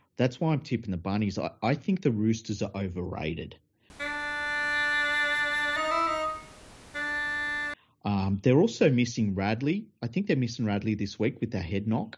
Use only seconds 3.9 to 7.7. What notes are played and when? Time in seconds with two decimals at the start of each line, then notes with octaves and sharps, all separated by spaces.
4.00 D4
5.77 D#4
5.91 E4
6.07 D#4
6.95 D4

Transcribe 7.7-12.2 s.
Um, they're also missing Radley. I think they're missing Radley this week with their head knock.